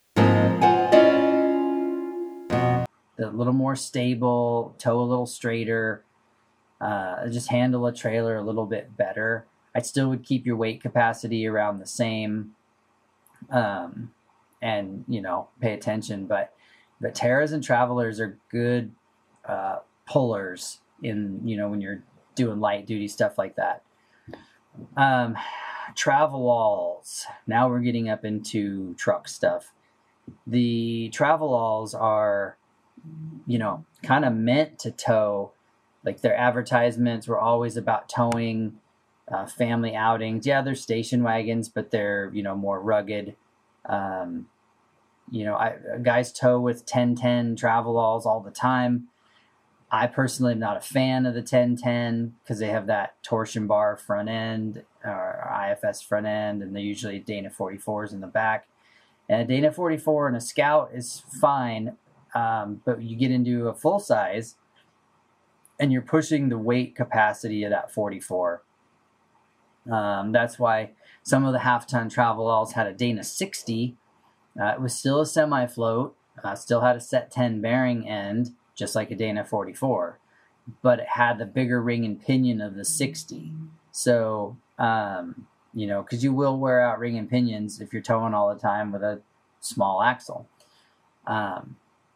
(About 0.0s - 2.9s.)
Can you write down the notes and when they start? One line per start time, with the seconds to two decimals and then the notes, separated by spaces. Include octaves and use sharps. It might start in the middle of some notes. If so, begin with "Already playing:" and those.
0.16 G#2 F3 G#3 A#3 C4 D#4
0.61 F4 C5 F#5 G#5
0.92 C#4 E4 F4 D5 D#5
2.50 F2 B2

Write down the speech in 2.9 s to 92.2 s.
a little more stable, tow a little straighter, uh, just handle a trailer a little bit better. I still would keep your weight capacity around the same, um, and you know pay attention. But but Terras and Travelers are good uh, pullers in you know when you're doing light duty stuff like that. Um, Travelalls. Now we're getting up into truck stuff. The travel Travelalls are, you know, kind of meant to tow. Like their advertisements were always about towing uh, family outings. Yeah, they're station wagons, but they're you know more rugged. Um, you know, I, guys tow with 1010 Travelalls all the time. I personally am not a fan of the 1010 because they have that torsion bar front end or IFS front end, and they're usually Dana 44s in the back. And a Dana 44 and a Scout is fine, um, but you get into a full size and you're pushing the weight capacity of that 44. Um, that's why some of the half ton Travelalls had a Dana 60. Uh, it was still a semi float, uh, still had a set 10 bearing end just like a Dana 44, but it had the bigger ring and pinion of the 60. So, um, you know, because you will wear out ring and pinions if you're towing all the time with a small axle. Um,